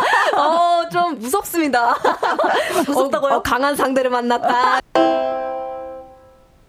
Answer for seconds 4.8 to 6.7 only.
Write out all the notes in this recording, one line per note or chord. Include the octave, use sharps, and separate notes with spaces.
C4 E4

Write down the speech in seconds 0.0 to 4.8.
어, 좀 무섭습니다. 무섭다고요? 어, 어, 강한 상대를 만났다.